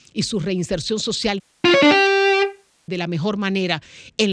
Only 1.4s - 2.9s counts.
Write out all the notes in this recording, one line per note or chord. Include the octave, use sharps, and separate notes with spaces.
F4
C#5
D4
G4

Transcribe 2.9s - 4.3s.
de la mejor manera en